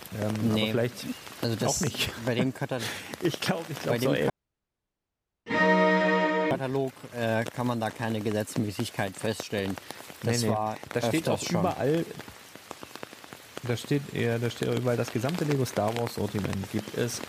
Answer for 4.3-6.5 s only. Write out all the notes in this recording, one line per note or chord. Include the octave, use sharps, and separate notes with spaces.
F#3 D#4 A#4